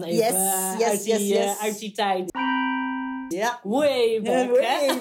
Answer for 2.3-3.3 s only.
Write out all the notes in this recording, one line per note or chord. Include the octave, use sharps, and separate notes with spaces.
C4 A#5 B5 G6 D7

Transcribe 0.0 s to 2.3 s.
Even, Yes, eh, yes, uit, die, yes, yes. eh, uit die tijd.